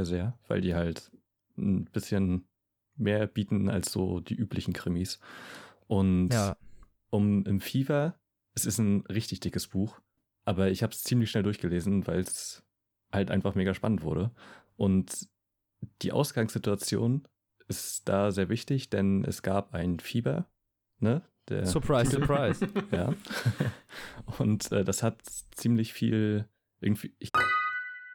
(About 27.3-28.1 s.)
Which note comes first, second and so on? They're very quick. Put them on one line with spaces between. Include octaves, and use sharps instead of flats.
D#6 F#6 B6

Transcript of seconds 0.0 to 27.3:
sehr, weil die halt ein bisschen mehr bieten als so die üblichen Krimis. Und ja. um im Fever, es ist ein richtig dickes Buch, aber ich habe es ziemlich schnell durchgelesen, weil es halt einfach mega spannend wurde. Und die Ausgangssituation ist da sehr wichtig, denn es gab ein Fieber, ne? Der surprise, surprise. ja. Und äh, das hat ziemlich viel, irgendwie, ich